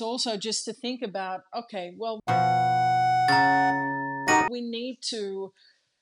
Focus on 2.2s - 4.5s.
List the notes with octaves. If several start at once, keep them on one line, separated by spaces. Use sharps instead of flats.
B2 F3 F#5
C#3 A#5 A6
D#4 F#4 G4 A#4 D#5 F#5 A#6 D#7